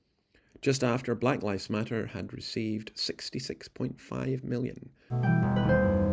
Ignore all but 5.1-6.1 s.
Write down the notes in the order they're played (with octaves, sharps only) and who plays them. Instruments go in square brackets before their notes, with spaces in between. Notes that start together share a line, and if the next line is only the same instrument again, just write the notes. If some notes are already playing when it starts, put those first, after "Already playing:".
Already playing: [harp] B2 A3
E3 G3 G5
E1
B4
D#2 D#3 A3
C5
F#2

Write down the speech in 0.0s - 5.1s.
Just after Black Lives Matter had received 66.5 million